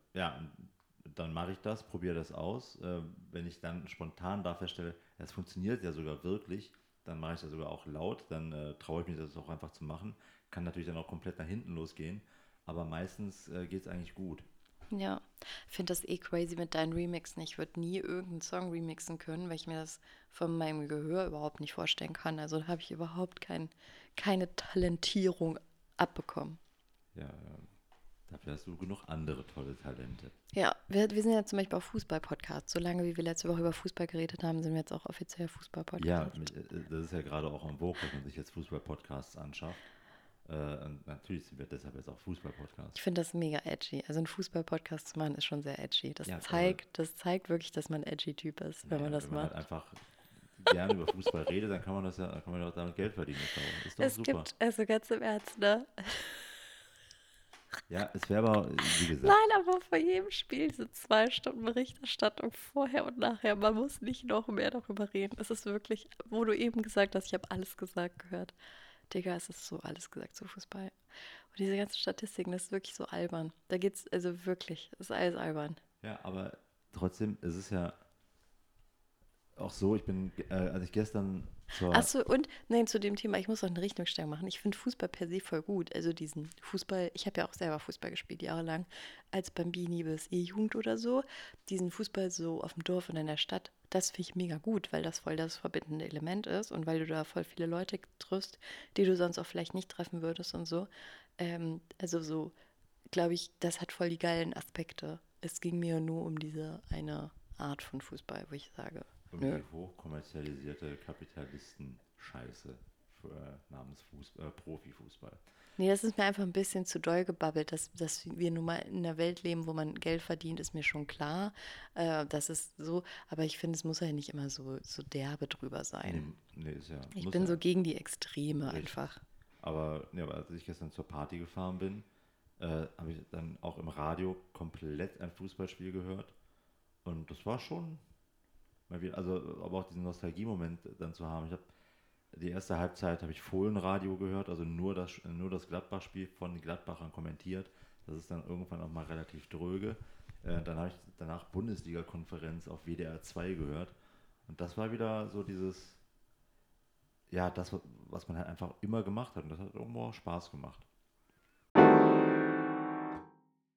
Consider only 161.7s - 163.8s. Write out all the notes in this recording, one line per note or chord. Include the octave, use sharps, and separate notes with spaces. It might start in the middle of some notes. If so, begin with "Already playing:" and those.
D#3 E3 G3 A3 C4 F#4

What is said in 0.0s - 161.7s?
ja, dann mache ich das, probiere das aus. Äh, wenn ich dann spontan da feststelle, es funktioniert ja sogar wirklich, dann mache ich das sogar auch laut, dann äh, traue ich mich das auch einfach zu machen. Kann natürlich dann auch komplett nach hinten losgehen, aber meistens äh, geht es eigentlich gut. Ja, ich finde das eh crazy mit deinen Remixen. Ich würde nie irgendeinen Song remixen können, weil ich mir das von meinem Gehör überhaupt nicht vorstellen kann. Also da habe ich überhaupt kein, keine Talentierung abbekommen. Ja. Dafür hast du genug andere tolle Talente. Ja, wir, wir sind ja zum Beispiel auf Fußball-Podcast. Solange wie wir letzte Woche über Fußball geredet haben, sind wir jetzt auch offiziell Fußball-Podcast. Ja, äh, das ist ja gerade auch am Vogue, dass man sich jetzt Fußball-Podcasts anschafft. Äh, und natürlich sind wir deshalb jetzt auch Fußball-Podcasts. Ich finde das mega edgy. Also einen Fußball-Podcast zu machen ist schon sehr edgy. Das Ja, zeigt, das zeigt wirklich, dass man ein edgy Typ ist, wenn man Naja, das wenn man macht. halt einfach gerne über Fußball redet, dann kann man das ja, dann kann man ja auch damit Geld verdienen. Doch, ist doch es super. gibt, also ganz im Ernst, ne? Ja, es wäre aber, wie gesagt, Nein, aber vor jedem Spiel diese zwei Stunden Berichterstattung vorher und nachher. Man muss nicht noch mehr darüber reden. Es ist wirklich, wo du eben gesagt hast, ich habe alles gesagt gehört. Digga, es ist so alles gesagt zu Fußball. Und diese ganzen Statistiken, das ist wirklich so albern. Da geht's, also wirklich, das ist alles albern. ja, aber trotzdem, es ist ja auch so, ich bin, äh, als ich gestern zur, Achso, und nein, zu dem Thema, ich muss noch eine Richtungsstellung machen. Ich finde Fußball per se voll gut. Also diesen Fußball, ich habe ja auch selber Fußball gespielt, jahrelang, als Bambini bis E-Jugend oder so. Diesen Fußball so auf dem Dorf und in der Stadt, das finde ich mega gut, weil das voll das verbindende Element ist und weil du da voll viele Leute triffst, die du sonst auch vielleicht nicht treffen würdest und so. Ähm, also so, glaube ich, das hat voll die geilen Aspekte. Es ging mir nur um diese eine Art von Fußball, wo ich sage, um nö. die hochkommerzialisierte Kapitalisten-Scheiße äh, namens Fußball, äh, Profifußball. Nee, das ist mir einfach ein bisschen zu doll gebabbelt, dass, dass wir nun mal in einer Welt leben, wo man Geld verdient, ist mir schon klar. Äh, das ist so, aber ich finde, es muss ja nicht immer so, so derbe drüber sein. Nee, nee, ist ja, Ich bin ja. so gegen die Extreme Richtig. einfach. Aber, ja, aber als ich gestern zur Party gefahren bin, äh, habe ich dann auch im Radio komplett ein Fußballspiel gehört. Und das war schon mal wieder, also aber auch diesen Nostalgie-Moment dann zu haben. Ich habe die erste Halbzeit habe ich Fohlenradio gehört, also nur das, nur das Gladbach-Spiel von den Gladbachern kommentiert. Das ist dann irgendwann auch mal relativ dröge. Äh, dann habe ich danach Bundesliga-Konferenz auf WDR 2 gehört. Und das war wieder so dieses, ja, das, wa- was man halt einfach immer gemacht hat. Und das hat irgendwo auch Spaß gemacht.